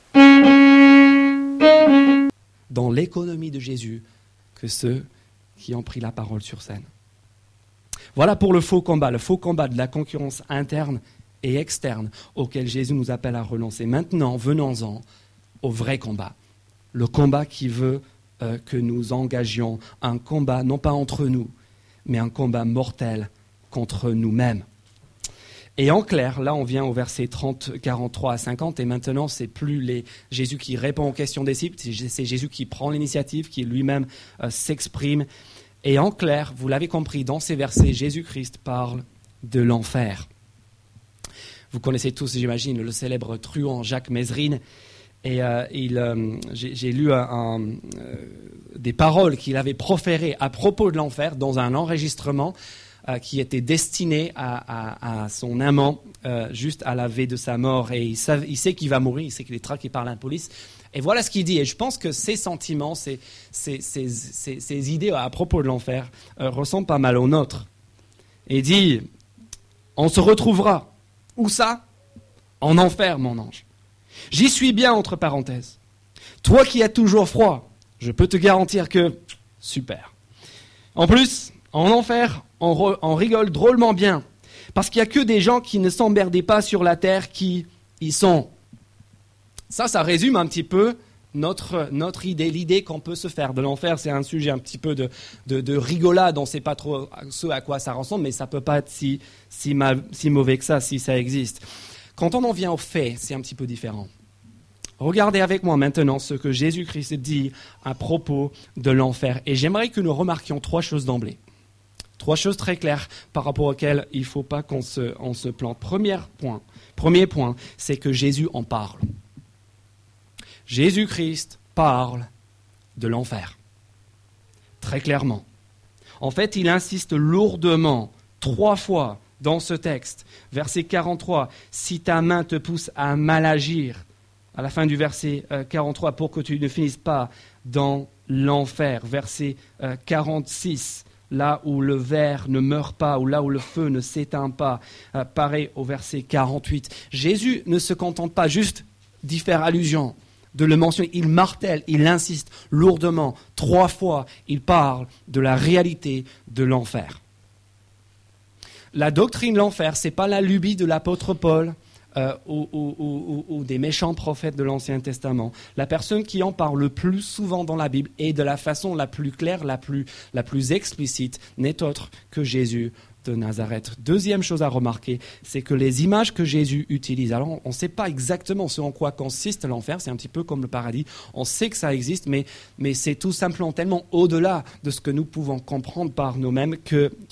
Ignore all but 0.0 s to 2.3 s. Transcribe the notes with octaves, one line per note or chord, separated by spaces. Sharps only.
C#4
C#4
D#4
C#4